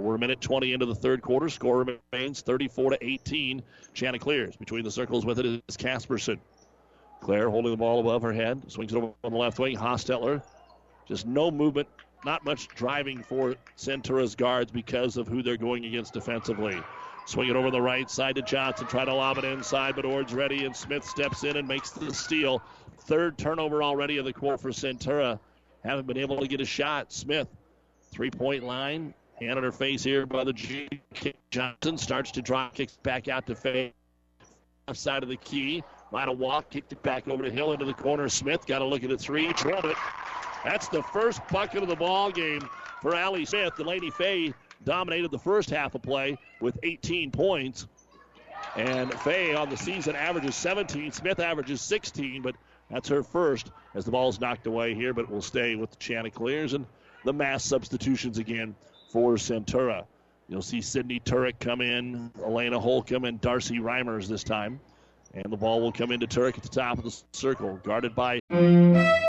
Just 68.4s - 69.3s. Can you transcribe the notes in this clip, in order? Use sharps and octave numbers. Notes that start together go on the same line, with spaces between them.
F3
E5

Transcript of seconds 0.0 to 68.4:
We're a minute 20 into the third quarter. Score remains 34 to 18. Chanticleers. Between the circles with it is Casperson. Claire holding the ball above her head. Swings it over on the left wing. Hostetler. Just no movement. Not much driving for Centura's guards because of who they're going against defensively. Swing it over the right side to Johnson. Try to lob it inside, but Ord's ready, and Smith steps in and makes the steal. Third turnover already of the quarter for Centura. Haven't been able to get a shot. Smith, three point line. Hand on her face here by the G. Johnson starts to drop, kicks back out to Fay. Left side of the key. Might have walked, kicked it back over to Hill into the corner. Smith got a look at a three, drilled it. That's the first bucket of the ball game for Allie Smith. The Lady Fay dominated the first half of play with 18 points. And Fay on the season averages 17. Smith averages 16, but that's her first as the ball's knocked away here, but will stay with the Chanticleers and the mass substitutions again for Centura. You'll see Sydney Turek come in, Elena Holcomb, and Darcy Reimers this time. And the ball will come into Turek at the top of the circle, guarded by